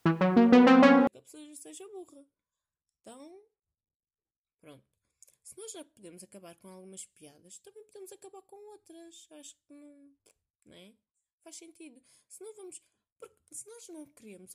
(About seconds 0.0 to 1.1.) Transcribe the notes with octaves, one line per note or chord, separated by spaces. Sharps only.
E3
F#3
A#3
B3
C4
C#4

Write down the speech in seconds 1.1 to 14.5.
que a pessoa seja burra. Então, pronto. Se nós já podemos acabar com algumas piadas, também podemos acabar com outras. Acho que não. Não é? Faz sentido. Se não vamos. Porque se nós não queremos